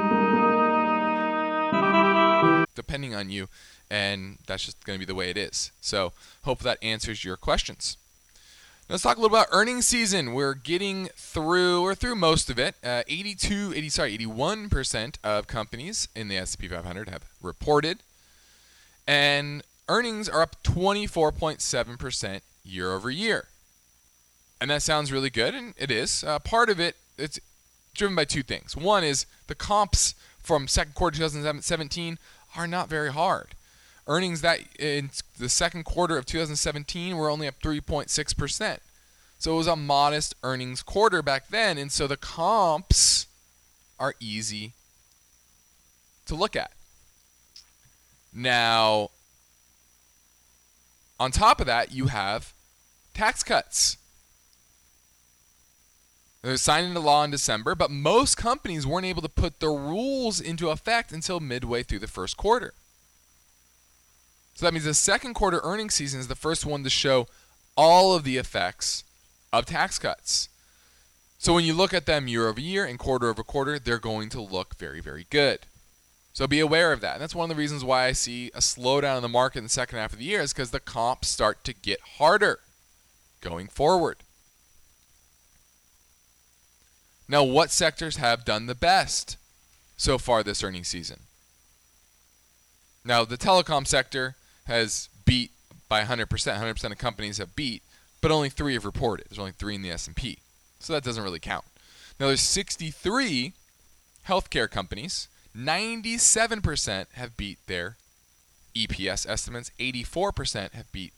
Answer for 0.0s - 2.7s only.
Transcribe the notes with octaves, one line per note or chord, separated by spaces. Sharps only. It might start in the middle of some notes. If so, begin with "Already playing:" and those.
Already playing: G3 G#3 D#4
A#3
A#3
G3 E4
G4
E4
G4
E4
E3 G4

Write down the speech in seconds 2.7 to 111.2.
depending on you, and that's just going to be the way it is. So, hope that answers your questions. Let's talk a little about earnings season. We're getting through, we're through most of it. Uh, 82, 80, sorry, 81% of companies in the S&P 500 have reported, and earnings are up 24.7% year over year. And that sounds really good, and it is. Uh, part of it, it's driven by two things. One is the comps from second quarter 2017 are not very hard. Earnings that in the second quarter of 2017 were only up 3.6%. So it was a modest earnings quarter back then, and so the comps are easy to look at. Now, on top of that, you have tax cuts. They were signed into law in December, but most companies weren't able to put the rules into effect until midway through the first quarter. So that means the second quarter earnings season is the first one to show all of the effects of tax cuts. So when you look at them year over year and quarter over quarter, they're going to look very, very good. So be aware of that. And that's one of the reasons why I see a slowdown in the market in the second half of the year is because the comps start to get harder going forward. Now, what sectors have done the best so far this earnings season? Now, the telecom sector has beat by 100%. 100% of companies have beat, but only three have reported. There's only three in the S&P, so that doesn't really count. Now, there's 63 healthcare companies. 97% have beat their EPS estimates. 84% have beat